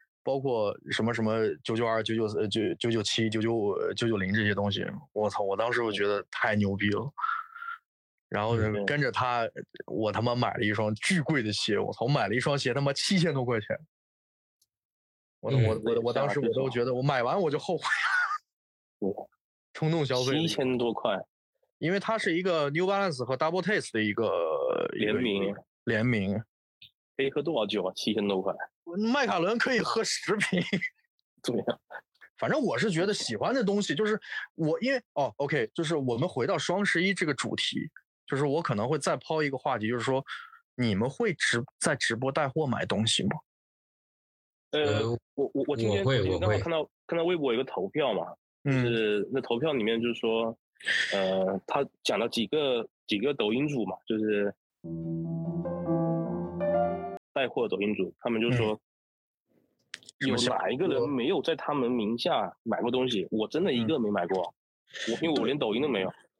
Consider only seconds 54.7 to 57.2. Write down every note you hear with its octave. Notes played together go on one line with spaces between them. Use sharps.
E2
E2
E3
F2
F2 C5
E3
A#3
F2
F2
D5
F2
F5
G3